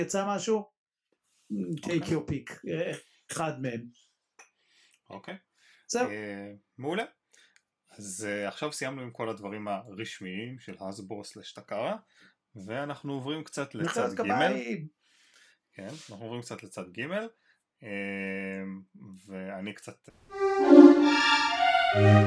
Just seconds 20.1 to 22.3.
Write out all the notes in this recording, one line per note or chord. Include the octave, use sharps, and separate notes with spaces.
G4
C#4 D4 F4
A5 A#5 D6 F6 G#6 A6
F5 F#5
G#2 G4 D#5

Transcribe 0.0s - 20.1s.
יצא משהו take your pick אחד מהם אוקיי. זהו. אה, מעולה. אז uh, עכשיו סיימנו עם כל הדברים הרשמיים של הסבור סלש טקארה ואנחנו עוברים קצת לצד ג'. כן, אנחנו עוברים קצת לצד ג' אה, ואני קצת